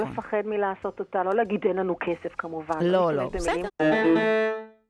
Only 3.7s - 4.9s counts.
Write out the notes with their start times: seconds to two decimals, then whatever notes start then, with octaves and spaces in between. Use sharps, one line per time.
3.80 D#3
3.91 A3
4.03 E3
4.15 A3